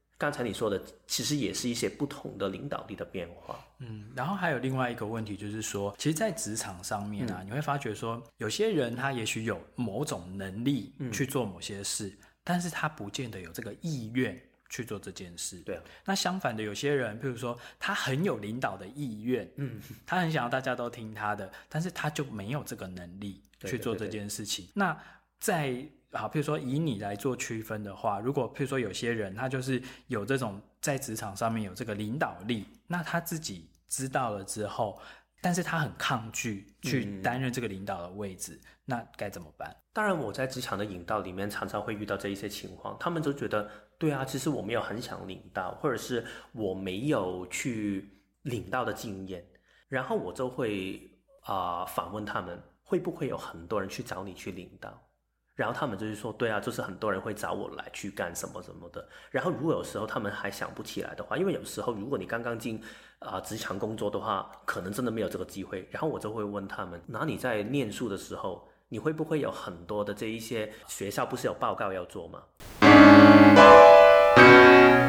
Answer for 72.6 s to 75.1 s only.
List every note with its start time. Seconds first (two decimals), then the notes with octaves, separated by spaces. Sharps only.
72.82 G#2 C#4 D4
73.56 B4 D5 E5 G#5 C6 D6
74.36 B2 C#4 G6 C#7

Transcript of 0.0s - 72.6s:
刚才你说的，其实也是一些不同的领导力的变化。嗯，然后还有另外一个问题就是说，其实，在职场上面啊，嗯、你会发觉说，有些人他也许有某种能力去做某些事，嗯、但是他不见得有这个意愿。去做这件事，对啊。那相反的，有些人，譬如说，他很有领导的意愿，嗯，他很想要大家都听他的，但是他就没有这个能力去做这件事情。对对对对。那在好，譬如说以你来做区分的话，如果譬如说有些人他就是有这种在职场上面有这个领导力，那他自己知道了之后。但是他很抗拒去担任这个领导的位置，那该怎么办？当然，我在职场的引导里面常常会遇到这一些情况，他们就觉得，对啊，其实我没有很想领导，或者是我没有去领导的经验，然后我就会啊、反问他们，会不会有很多人去找你去领导？然后他们就是说，对啊，就是很多人会找我来去干什么什么的。然后如果有时候他们还想不起来的话，因为有时候如果你刚刚进啊、职场工作的话，可能真的没有这个机会。然后我就会问他们，那你在念书的时候，你会不会有很多的这一些学校不是有报告要做吗？